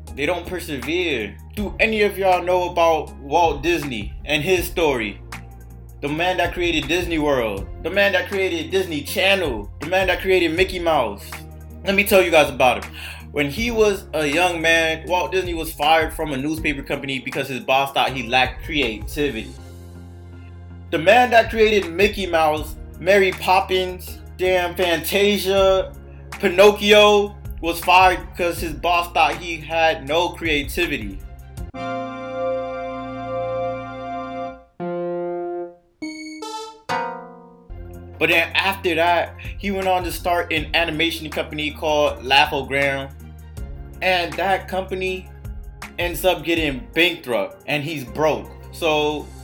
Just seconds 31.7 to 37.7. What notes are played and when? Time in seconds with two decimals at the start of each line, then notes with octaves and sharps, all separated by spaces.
31.73 A#1 C4 C5 F5 D6
34.80 F3
36.02 D#4 C#7
36.42 A4
36.89 F3 A#3 B3 A#5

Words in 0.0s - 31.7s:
They don't persevere. Do any of y'all know about Walt Disney and his story? The man that created Disney World, the man that created Disney Channel, the man that created Mickey Mouse. Let me tell you guys about him. When he was a young man, Walt Disney was fired from a newspaper company because his boss thought he lacked creativity. The man that created Mickey Mouse, Mary Poppins, damn Fantasia, Pinocchio was fired because his boss thought he had no creativity.